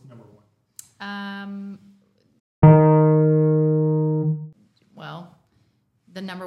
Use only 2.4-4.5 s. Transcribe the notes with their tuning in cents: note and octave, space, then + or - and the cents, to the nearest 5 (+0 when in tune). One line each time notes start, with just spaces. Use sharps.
D#3 -5